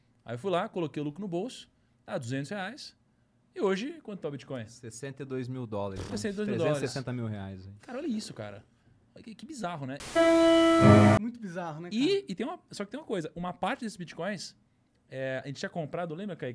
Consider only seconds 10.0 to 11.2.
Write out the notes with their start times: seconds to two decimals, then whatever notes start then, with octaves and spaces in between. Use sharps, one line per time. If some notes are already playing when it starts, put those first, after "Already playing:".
10.16 E4
10.81 G#2 C3